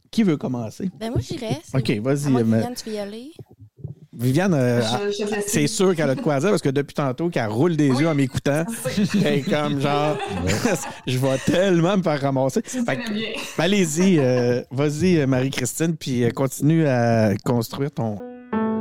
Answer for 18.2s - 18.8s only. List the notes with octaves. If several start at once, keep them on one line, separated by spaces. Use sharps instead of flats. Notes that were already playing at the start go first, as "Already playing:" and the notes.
Already playing: B3
A3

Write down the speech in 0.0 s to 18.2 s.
qui veut commencer? Ben moi, j'irais. c'est- OK, vas-y, mais- Viviane, tu veux y aller? Viviane, euh, laisse. c'est sûr qu'elle a de quoi dire parce que depuis tantôt qu'elle roule des yeux en m'écoutant, elle est comme genre, je vais tellement me faire ramasser. Allez-y, euh, vas-y, euh, Marie-Christine, puis euh, continue à construire ton.